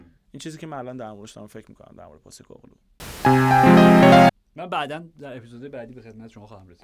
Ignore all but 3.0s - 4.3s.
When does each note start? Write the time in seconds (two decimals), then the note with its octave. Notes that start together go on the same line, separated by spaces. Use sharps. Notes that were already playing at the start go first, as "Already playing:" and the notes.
3.25 C3 G#5
3.51 G5
3.63 F3 G#3 C4
3.77 D#5
4.02 C3 C#5
4.12 F5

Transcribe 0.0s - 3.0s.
این چیزی که من الان در موردش دارم فکر می‌کنم در مورد پاس کوغلو